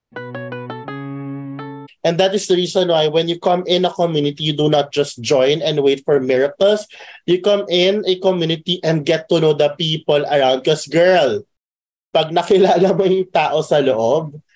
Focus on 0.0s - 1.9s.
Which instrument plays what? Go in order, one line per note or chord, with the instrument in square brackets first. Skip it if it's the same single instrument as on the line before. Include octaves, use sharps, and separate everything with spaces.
[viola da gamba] B2 [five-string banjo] B4
[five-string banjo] C#5
B4
A4
[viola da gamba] C#3 [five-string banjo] G#4
[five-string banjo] A4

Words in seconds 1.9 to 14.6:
And that is the reason why when you come in a community, you do not just join and wait for miracles. You come in a community and get to know the people around. Because, girl, pag nakilala mo yung tao sa loob,